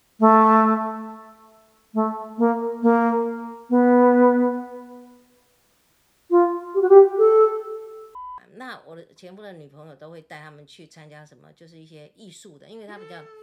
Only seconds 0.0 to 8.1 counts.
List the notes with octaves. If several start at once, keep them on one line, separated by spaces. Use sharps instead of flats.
A3
A3
A#3
A#3
B3
F4
G4
F#4
G4
A4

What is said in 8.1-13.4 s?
那我的前夫的女朋友都会带他们去参加什么，就是一些艺术的，因为他比较，